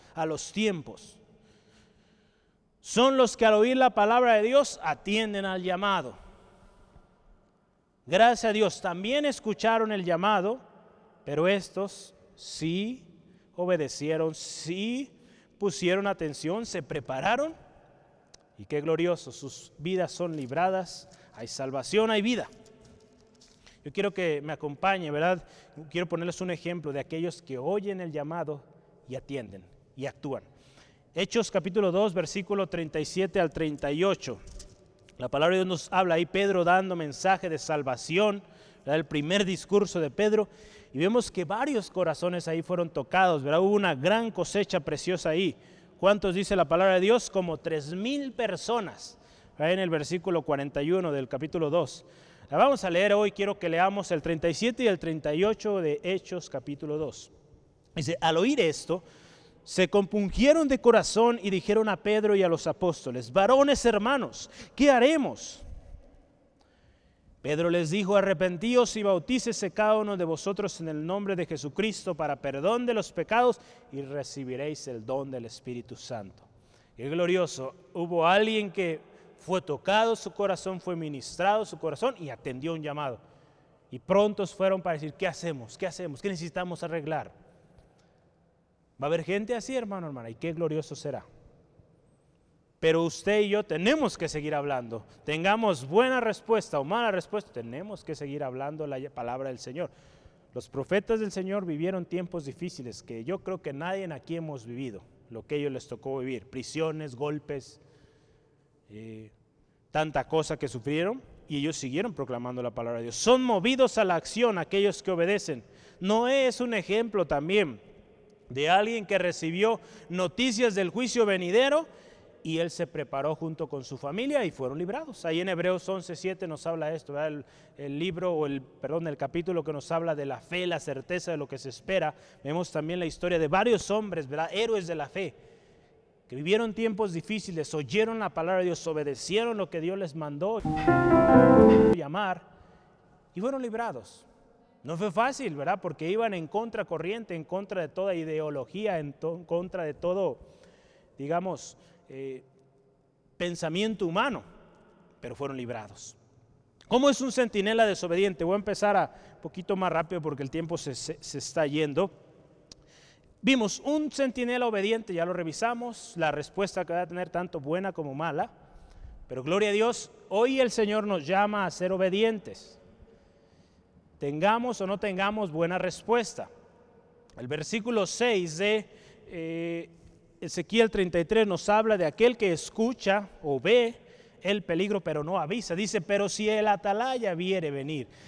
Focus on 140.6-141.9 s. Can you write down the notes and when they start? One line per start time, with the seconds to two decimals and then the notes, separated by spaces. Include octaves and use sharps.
140.65 D#3
140.87 C3 F4
141.10 C2 E4
141.28 C4
141.33 C2 B3
141.56 D#2 A3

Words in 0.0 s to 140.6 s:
a los tiempos. Son los que al oír la palabra de Dios atienden al llamado. Gracias a Dios, también escucharon el llamado, pero estos sí obedecieron, sí pusieron atención, se prepararon. Y qué glorioso, sus vidas son libradas, hay salvación, hay vida. Yo quiero que me acompañe, ¿verdad? Quiero ponerles un ejemplo de aquellos que oyen el llamado y atienden y actúan. Hechos capítulo 2, versículo 37 al 38. La palabra de Dios nos habla ahí, Pedro dando mensaje de salvación, el primer discurso de Pedro, y vemos que varios corazones ahí fueron tocados, ¿verdad? hubo una gran cosecha preciosa ahí. ¿Cuántos dice la palabra de Dios? Como tres mil personas, ahí en el versículo 41 del capítulo 2. La vamos a leer hoy, quiero que leamos el 37 y el 38 de Hechos capítulo 2. Dice, al oír esto, se compungieron de corazón y dijeron a Pedro y a los apóstoles, varones hermanos, ¿qué haremos? Pedro les dijo, arrepentíos y bautícese cada uno de vosotros en el nombre de Jesucristo para perdón de los pecados y recibiréis el don del Espíritu Santo. Qué glorioso, hubo alguien que fue tocado su corazón, fue ministrado su corazón y atendió un llamado. Y prontos fueron para decir, ¿qué hacemos? ¿Qué hacemos? ¿Qué necesitamos arreglar? Va a haber gente así, hermano, hermana, y qué glorioso será. Pero usted y yo tenemos que seguir hablando. Tengamos buena respuesta o mala respuesta, tenemos que seguir hablando la palabra del Señor. Los profetas del Señor vivieron tiempos difíciles que yo creo que nadie aquí hemos vivido, lo que ellos les tocó vivir, prisiones, golpes, eh, tanta cosa que sufrieron y ellos siguieron proclamando la palabra de Dios. Son movidos a la acción aquellos que obedecen. Noé es un ejemplo también de alguien que recibió noticias del juicio venidero y él se preparó junto con su familia y fueron librados. Ahí en Hebreos 11:7 nos habla esto, el, el, libro o el perdón, el capítulo que nos habla de la fe, la certeza de lo que se espera. Vemos también la historia de varios hombres, ¿verdad? héroes de la fe, que vivieron tiempos difíciles, oyeron la palabra de Dios, obedecieron lo que Dios les mandó